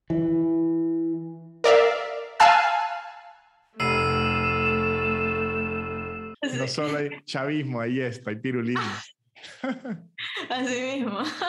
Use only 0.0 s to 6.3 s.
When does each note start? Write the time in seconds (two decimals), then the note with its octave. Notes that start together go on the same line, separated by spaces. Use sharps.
0.10 E3
1.64 A#4 D5 E5 F5
2.40 F5 G#5 A5 E6 F#6
3.80 F1 A3 E6 C7 D#7 E7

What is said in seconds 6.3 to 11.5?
no solo hay chavismo, ahí está, hay pirulines. Así mismo.